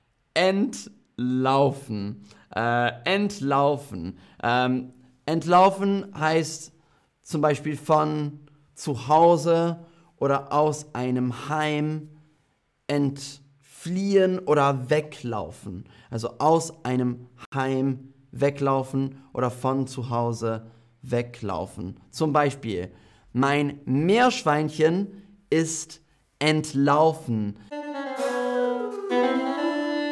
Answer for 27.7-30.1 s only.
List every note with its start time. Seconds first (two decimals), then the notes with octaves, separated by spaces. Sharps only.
27.71 D4
27.83 D4
27.94 C#4
28.06 C4
28.18 B3 C#5
28.54 B4
28.65 A#4
28.80 G#4
28.91 G#4
28.96 G4
29.11 B3 E4
29.23 C4
29.35 C4
29.46 C#4
29.57 D4